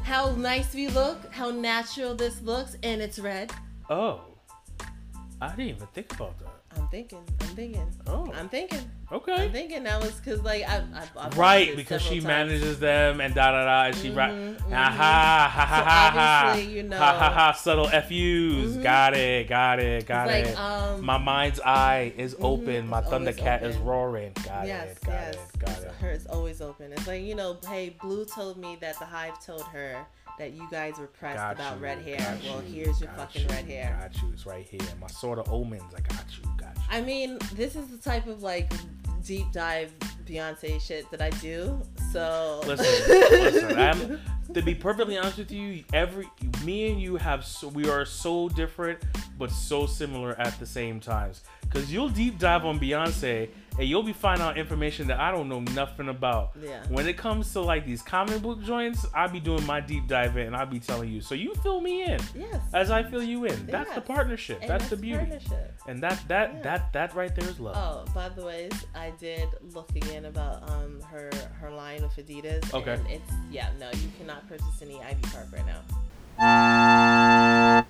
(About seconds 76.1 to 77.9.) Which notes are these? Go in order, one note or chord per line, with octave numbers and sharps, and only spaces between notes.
A#2 A#3 A5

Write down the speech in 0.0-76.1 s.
how nice we look, how natural this looks, and it's red. Oh. I didn't even think about that. I'm thinking. I'm thinking. Oh. I'm thinking. Okay. I'm thinking that was because like I, I, I've Right, because she times. manages them and da da da, and she right. Mhm, mhm. Aha, ha ha So ha ha. obviously, you Ha ha ha. Subtle FUs. Mhm. Got it. Got it. Got It's it. like um. My mind's eye is open. My Thundercat is roaring. Got yes, it. Got yes. it. Got it's, it. Her, it's always open. It's like you know, hey, Blue told me that the Hive told her that you guys were pressed Got about you, red hair. Well, you, here's your fucking you, red hair. Got you. It's right here. My sword of omens. I got you. Got you. I mean, this is the type of like deep dive Beyonce shit that I do. So Listen, listen. I'm to be perfectly honest with you. Every me and you have so we are so different, but so similar at the same times. Cause you'll deep dive on Beyonce, and you'll be finding out information that I don't know nothing about. Yeah. When it comes to like these comic book joints, I'll be doing my deep dive in, and I'll be telling you. So you fill me in yes. as I fill you in. That's the partnership. And That's the beauty. Partnership. And that that Yeah. that that right there is love. Oh, by the way, I did look again about um her her line of Adidas. Okay. And it's yeah, no, you cannot purchase any Ivy Park right now,